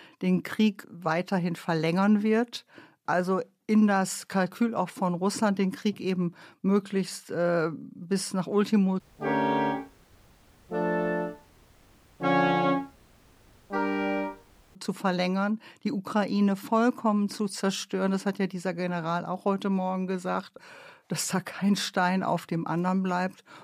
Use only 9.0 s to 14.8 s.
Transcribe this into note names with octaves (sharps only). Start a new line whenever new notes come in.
D3 A3 C#4 G4 A#4
F3 A3 D4 A4
D3 F3 C#4
G3 D4 G4 A#4